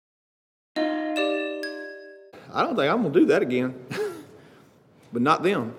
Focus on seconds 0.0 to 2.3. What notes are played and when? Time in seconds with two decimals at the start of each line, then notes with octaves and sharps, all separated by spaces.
0.76 D#4 F4 D#5
1.16 G4 D5 E7
1.63 G#6